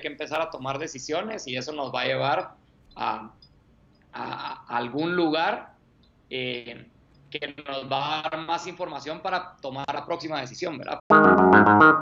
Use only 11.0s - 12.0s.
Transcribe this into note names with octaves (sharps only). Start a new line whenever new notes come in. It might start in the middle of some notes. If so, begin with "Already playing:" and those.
D#3 G#3
F#2
F#2
G#2
G#2
D#3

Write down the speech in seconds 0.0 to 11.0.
que empezar a tomar decisiones y eso nos va a llevar a, algún lugar eh, que nos va a dar más información para tomar la próxima decisión, ¿verdad?